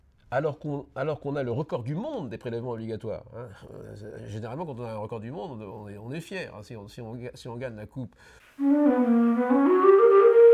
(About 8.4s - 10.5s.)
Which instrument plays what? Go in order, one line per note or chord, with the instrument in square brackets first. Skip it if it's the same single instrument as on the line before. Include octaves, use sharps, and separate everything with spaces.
[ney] C#4
D4
B3
A#3
B3
C#4
F#4
G4
A#4
G4
A#4
A#4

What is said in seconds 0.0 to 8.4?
alors qu'on a le record du monde des prélèvements obligatoires. Hein. Généralement, quand on a un record du monde, on est, fier. Hein. Si, on, gagne la Coupe